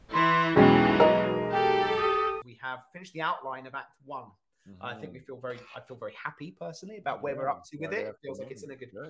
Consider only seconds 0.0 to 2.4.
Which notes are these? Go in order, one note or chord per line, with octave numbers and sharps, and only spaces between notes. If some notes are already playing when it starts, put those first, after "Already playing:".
E3 E4 C6
B1 E2 E3 F#3 G#3 C#4 G5
A#4 B4 D#5
G4 A4 G5
D#6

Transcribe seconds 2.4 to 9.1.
we have finished the outline of Act One. I think we feel very. I feel very happy personally about where we're up to with Yeah, it. It feels like it's in a good good.